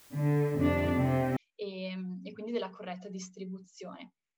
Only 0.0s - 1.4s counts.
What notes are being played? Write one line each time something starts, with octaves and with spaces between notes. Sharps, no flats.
D3
F2 C3 D4
C3 C4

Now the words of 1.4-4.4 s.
e, e, quindi della corretta distribuzione.